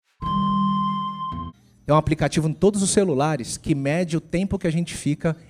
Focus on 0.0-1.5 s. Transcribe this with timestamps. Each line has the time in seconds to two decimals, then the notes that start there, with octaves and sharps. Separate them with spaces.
0.22 D#3 G3 C6
1.32 E2